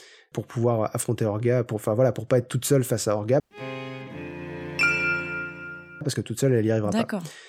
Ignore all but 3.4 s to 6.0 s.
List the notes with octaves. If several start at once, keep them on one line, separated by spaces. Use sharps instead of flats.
C3 G#4
F2 D3
F6 D7 E7